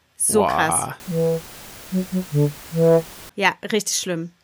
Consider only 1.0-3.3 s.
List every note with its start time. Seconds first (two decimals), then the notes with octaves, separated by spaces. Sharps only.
1.07 F#3
1.11 E3
1.92 F#3
2.12 F#3
2.32 D3
2.72 E3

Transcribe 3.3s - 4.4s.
Ja, richtig schlimm.